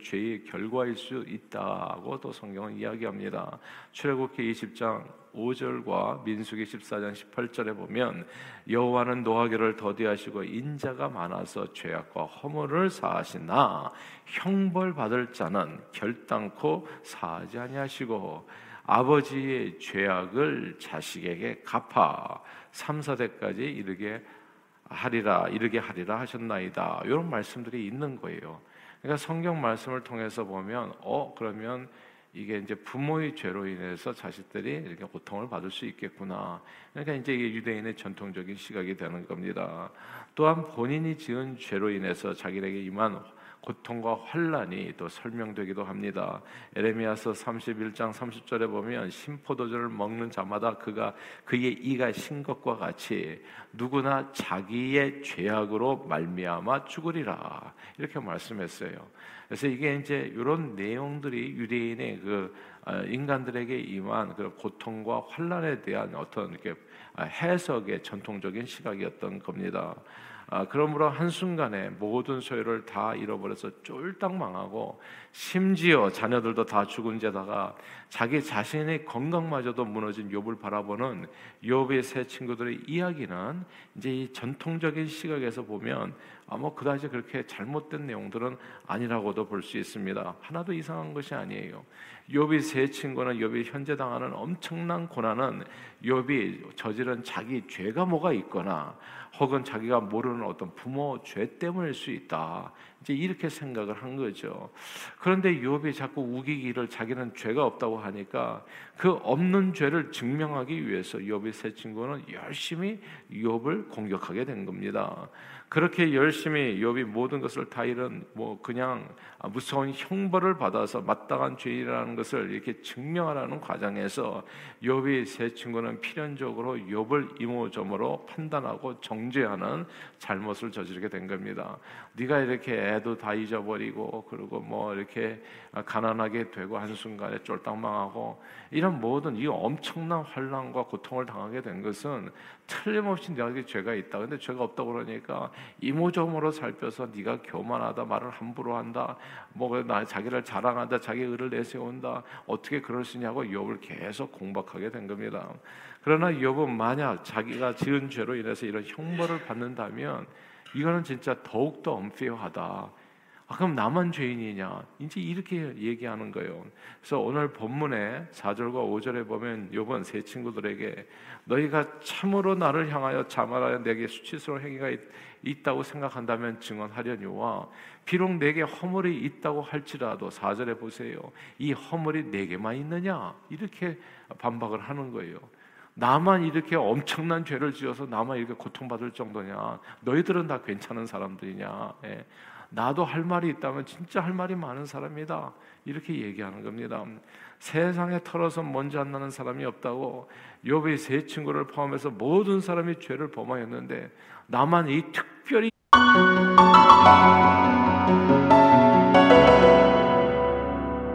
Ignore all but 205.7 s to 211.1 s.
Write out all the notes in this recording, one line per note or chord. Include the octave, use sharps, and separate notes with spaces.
B3 C#6 F#6
F#3
F#3
F#3 A5 C#6
B5 E6
F#3
A5 C#6
F#2
F#5 B5
F#3
F#2
B3
F#2
F#3
C#3
C#4 E5 A5
B2
F#3
C#4 C#5 F#5
B4 E5
C#2
B4 E5
F#3
B4